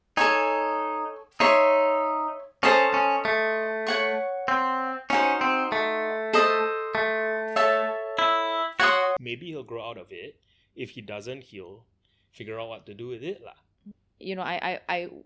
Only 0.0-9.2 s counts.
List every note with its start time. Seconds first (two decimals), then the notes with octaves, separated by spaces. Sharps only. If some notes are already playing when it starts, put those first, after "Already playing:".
0.17 D#4 A4 C#5 G#5
1.40 D#4 C#5 E5 C6
2.63 C#4 A4 C5 D#5 A5
2.94 C#4
3.25 A3
3.87 C#5 F#5 C#6
4.48 C4
5.10 C#4 D#4 F#4 C5
5.41 C4
5.72 A3
6.33 A4 C5 D#5
6.95 A3
7.56 A4 C#5 E5 A5
8.19 E4
8.80 F#4 C#5 F#5 C6 D#6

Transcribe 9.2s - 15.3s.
Maybe he'll grow out of it. If he doesn't, he'll figure out what to do with it, lah. you know, I, I, I